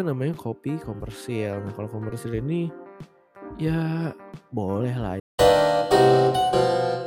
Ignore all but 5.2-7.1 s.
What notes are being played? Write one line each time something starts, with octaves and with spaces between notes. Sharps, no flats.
D#3 A#3 D4 B4 D#5 E5
A1 C3 D#4 F#4 D6
F#5
B2 F3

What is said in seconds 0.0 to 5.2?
namanya kopi komersil. Nah, kalau komersil ini ya boleh lah